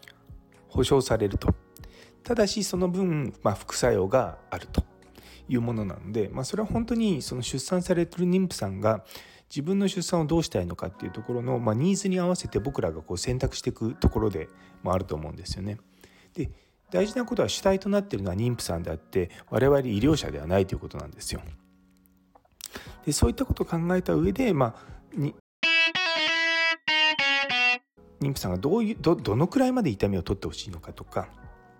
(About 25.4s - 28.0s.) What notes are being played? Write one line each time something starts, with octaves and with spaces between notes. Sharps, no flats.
E4
F#4
E4
D#4
E4
D#4
C#4
B3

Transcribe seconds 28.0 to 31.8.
妊婦さんがどういうどどのくらいまで痛みを取ってほしいのかとか